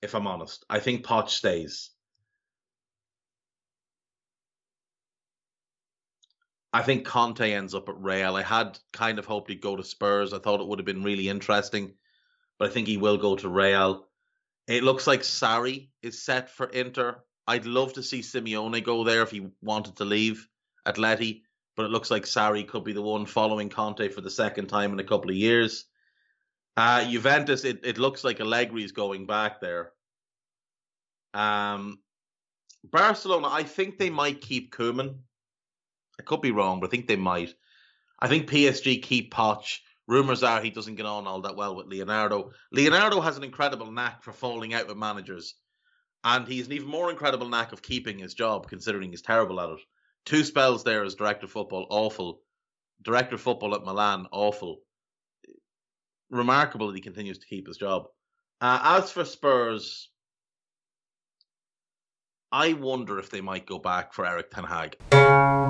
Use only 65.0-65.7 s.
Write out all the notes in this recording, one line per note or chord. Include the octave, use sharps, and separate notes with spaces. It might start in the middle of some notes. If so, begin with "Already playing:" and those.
C#3